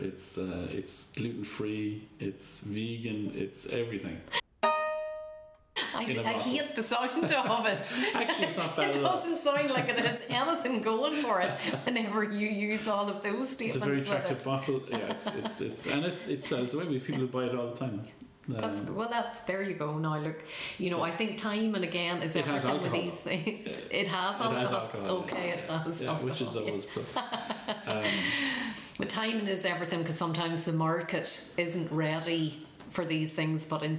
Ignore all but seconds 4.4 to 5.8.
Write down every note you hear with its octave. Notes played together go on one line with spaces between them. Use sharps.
D#5 A#5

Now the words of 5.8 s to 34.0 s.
I, I hate the sound of it. Actually, it's not bad It doesn't sound like it has anything going for it whenever you use all of those statements, It's a very attractive it. bottle. Yeah, it's, it's, it's and it's it sells away. We people who buy it all the time. That's Um, well. That's there you go. Now look, you know, So- I think time and again is It everything with these things. It has It alcohol. has alcohol. Okay, it has. yeah, alcohol. which is always plus. But timing is everything because sometimes the market isn't ready for these things, but in